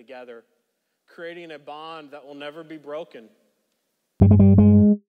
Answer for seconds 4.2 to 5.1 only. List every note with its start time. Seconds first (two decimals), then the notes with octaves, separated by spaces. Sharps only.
4.21 G2 G3
4.31 G#3
4.40 G3
4.58 G#3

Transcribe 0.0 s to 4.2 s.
together, creating a bond that will never be broken.